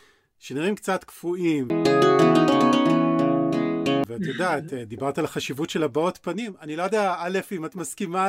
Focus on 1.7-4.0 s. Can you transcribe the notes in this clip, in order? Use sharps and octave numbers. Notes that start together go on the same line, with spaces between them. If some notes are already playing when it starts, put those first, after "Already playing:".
Already playing: E3 G#3 B3
C#3 G#4
F#4
E3 B3 E4
D#4
C#3 C#4
B3
C#4
E3 B3
C#3
G#3 B3
C#3 C#4